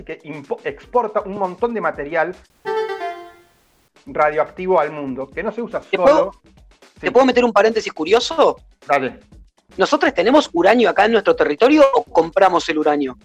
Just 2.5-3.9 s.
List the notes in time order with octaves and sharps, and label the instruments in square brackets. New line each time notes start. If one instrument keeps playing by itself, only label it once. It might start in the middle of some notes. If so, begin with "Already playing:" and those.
[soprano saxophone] G4 [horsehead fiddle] A4
[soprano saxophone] A4
G4
F4